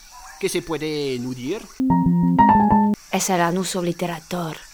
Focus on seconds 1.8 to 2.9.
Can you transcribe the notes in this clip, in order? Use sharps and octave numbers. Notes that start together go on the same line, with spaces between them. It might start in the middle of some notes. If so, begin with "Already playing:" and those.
Already playing: C4
F3 A#5
F3
C4
G#3 A#5
A5
G#3
G#5
G#3 A5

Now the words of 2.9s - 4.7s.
Es el anus obliterator.